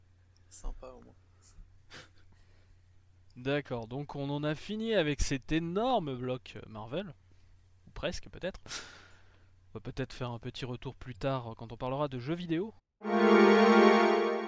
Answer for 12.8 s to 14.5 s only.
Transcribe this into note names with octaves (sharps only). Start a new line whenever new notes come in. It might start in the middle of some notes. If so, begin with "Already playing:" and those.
G#3 A3 F4 G4 A#4 C#6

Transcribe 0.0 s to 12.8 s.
sympa au moins. D'accord, donc on en a fini avec cet énorme bloc euh, Marvel. Ou presque, peut-être. On va peut-être faire un petit retour plus tard euh, quand on parlera de jeux vidéo.